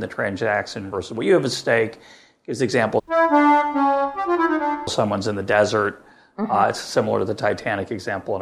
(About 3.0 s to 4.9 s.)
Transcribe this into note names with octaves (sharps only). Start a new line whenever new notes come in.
E4
D4
C#4
G4
F4
E4
D#4
D4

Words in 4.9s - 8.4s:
someone's in the desert. Mm-hmm. Uh, it's similar to the Titanic example in